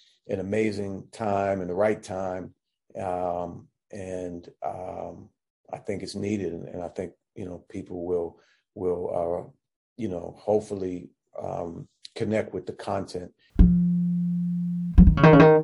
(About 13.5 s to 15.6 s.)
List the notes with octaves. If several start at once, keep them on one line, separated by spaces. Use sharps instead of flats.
F3
F3
D#3
C#3
D#3
C#3
D#3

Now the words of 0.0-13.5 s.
an amazing time and the right time. Um, and um, I think it's needed, and, and, I think you know people will will uh, you know hopefully um, connect with the content